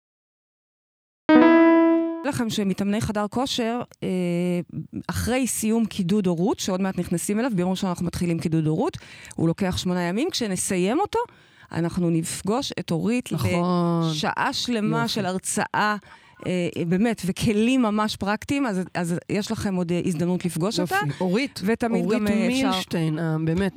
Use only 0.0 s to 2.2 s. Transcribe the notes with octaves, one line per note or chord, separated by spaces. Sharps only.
D#4
B3
E4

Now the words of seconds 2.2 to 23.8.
לכם שמתאמני חדר כושר, אה, אחרי סיום קידוד הורות, שעוד מעט נכנסים אליו, ביום ראשון אנחנו מתחילים קידוד הורות, הוא לוקח שמונה ימים, כשנסיים אותו, אנחנו נפגוש את אורית נכון. לשעה שלמה של הרצאה. אה, באמת, וכלים ממש פרקטיים, אז, אז יש לכם עוד אה, הזדמנות לפגוש אותה. יופי, אורית, ותמיד אורית גם אה, אפשר... אורית מילשטיין, באמת